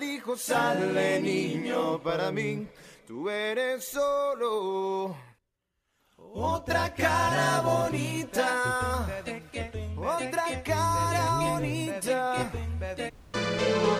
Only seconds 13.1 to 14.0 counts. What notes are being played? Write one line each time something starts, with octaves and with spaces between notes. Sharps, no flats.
A2 F3 G#3 B4 D5
A4 C5
F3 G#3 G#4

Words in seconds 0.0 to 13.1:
dijo, sale niño para mí, tú eres solo. Otra cara bonita, otra cara bonita,